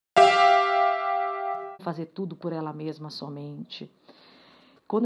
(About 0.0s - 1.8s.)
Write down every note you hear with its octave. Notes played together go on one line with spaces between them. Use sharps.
G4 E5 F5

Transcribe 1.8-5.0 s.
fazer tudo por ela mesma somente. Quando